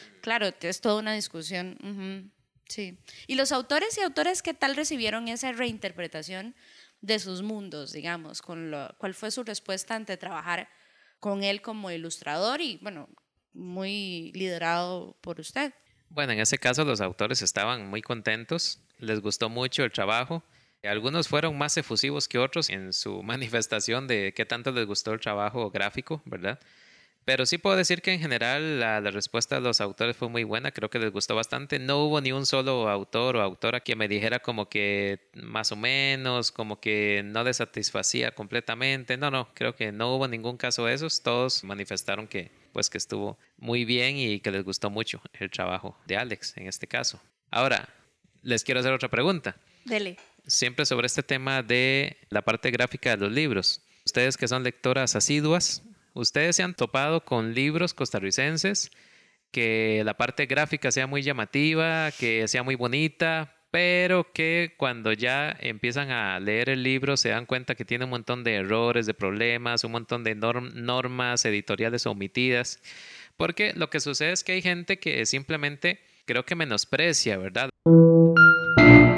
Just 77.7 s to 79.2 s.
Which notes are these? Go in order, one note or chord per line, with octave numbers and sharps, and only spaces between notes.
E3
F6
B1 A#2 D4 E5 B6 C7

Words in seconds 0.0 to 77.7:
Claro, es toda una discusión. Sí. ¿Y los autores y autores qué tal recibieron esa reinterpretación de sus mundos, digamos? Con lo, ¿Cuál fue su respuesta ante trabajar con él como ilustrador y, bueno, muy liderado por usted? Bueno, en ese caso los autores estaban muy contentos, les gustó mucho el trabajo algunos fueron más efusivos que otros en su manifestación de qué tanto les gustó el trabajo gráfico, ¿verdad? Pero sí puedo decir que en general la, respuesta de los autores fue muy buena, creo que les gustó bastante. No hubo ni un solo autor o autora que me dijera como que más o menos, como que no les satisfacía completamente. No, no, creo que no hubo ningún caso de esos. Todos manifestaron que pues que estuvo muy bien y que les gustó mucho el trabajo de Alex en este caso. Ahora, les quiero hacer otra pregunta. Dele siempre sobre este tema de la parte gráfica de los libros. Ustedes que son lectoras asiduas, ustedes se han topado con libros costarricenses que la parte gráfica sea muy llamativa, que sea muy bonita, pero que cuando ya empiezan a leer el libro se dan cuenta que tiene un montón de errores, de problemas, un montón de normas editoriales omitidas, porque lo que sucede es que hay gente que simplemente creo que menosprecia, ¿verdad?